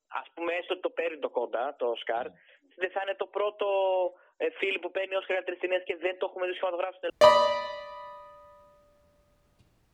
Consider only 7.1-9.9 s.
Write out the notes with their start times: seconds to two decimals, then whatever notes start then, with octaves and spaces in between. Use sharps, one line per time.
7.21 D5 D#5 B5